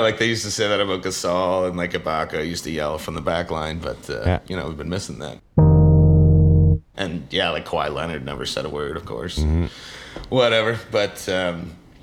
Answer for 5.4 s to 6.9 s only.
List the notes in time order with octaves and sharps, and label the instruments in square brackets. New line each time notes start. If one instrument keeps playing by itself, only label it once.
[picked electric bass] F1 D#3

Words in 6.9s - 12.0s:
And yeah, like Kawhi Leonard never said a word, of course. Mm-hmm. Whatever, but um,